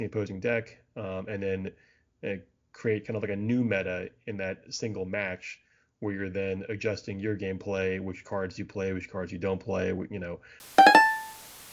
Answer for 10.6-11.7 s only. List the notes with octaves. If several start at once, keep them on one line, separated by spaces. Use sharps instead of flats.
G5
G#5
A5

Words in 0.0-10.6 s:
opposing deck, um, and then uh, create kind of like a new meta in that single match where you're then adjusting your gameplay, which cards you play, which cards you don't play, you know,